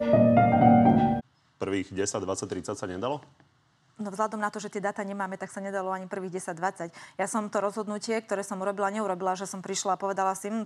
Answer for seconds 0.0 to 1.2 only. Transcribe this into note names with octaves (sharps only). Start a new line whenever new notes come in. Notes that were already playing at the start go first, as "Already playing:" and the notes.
Already playing: A#3 D5
A#2 D#5
A#2 F5
G5
A#2 F#5
D2 G5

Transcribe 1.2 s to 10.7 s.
prvých 10, 20, 30 sa nedalo? No vzhľadom na to, že tie dáta nemáme, tak sa nedalo ani prvých 10-20. Ja som to rozhodnutie, ktoré som urobila, neurobila, že som prišla a povedala si, hm,